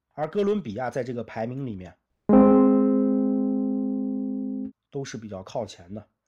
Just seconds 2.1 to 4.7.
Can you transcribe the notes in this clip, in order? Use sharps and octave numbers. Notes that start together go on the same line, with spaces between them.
G#3 C4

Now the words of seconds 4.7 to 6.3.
都是比较靠前的，